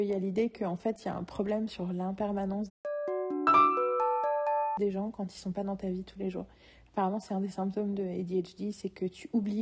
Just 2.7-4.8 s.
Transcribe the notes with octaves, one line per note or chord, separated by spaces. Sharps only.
D5
F#4
D4
E6
F#4 D6
B4
A5
D5
A5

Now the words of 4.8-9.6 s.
des gens quand ils sont pas dans ta vie tous les jours Apparemment, c'est un des symptômes de ADHD, c'est que tu oublies